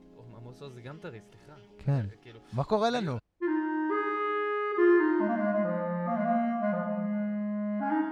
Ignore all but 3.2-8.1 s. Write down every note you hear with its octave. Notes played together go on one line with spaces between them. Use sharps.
F4
D#4
G#4
G#4
F4
D#4
G#3
A#3
G#3
G#3
F3
A#3
G#3
A#3
G#3
F3
G#3
C#4
D#4